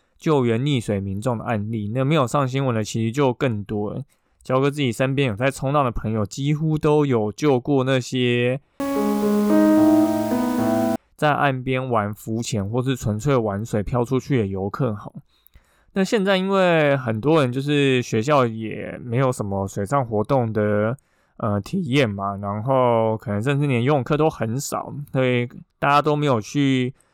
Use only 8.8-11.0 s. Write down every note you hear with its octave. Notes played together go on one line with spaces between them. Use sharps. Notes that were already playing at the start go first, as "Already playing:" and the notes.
Already playing: C#4
G#3
G#3
D#4
A2
D#4
B3
A2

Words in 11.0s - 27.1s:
在岸边玩浮潜或是纯粹玩水漂出去的游客。哈，那现在因为很多人就是学校也没有什么水上活动的呃体验嘛，然后可能甚至连游泳课都很少，所以大家都没有去